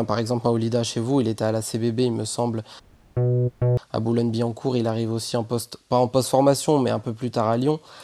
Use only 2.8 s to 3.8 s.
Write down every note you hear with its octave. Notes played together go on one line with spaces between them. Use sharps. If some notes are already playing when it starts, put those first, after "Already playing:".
B2
B2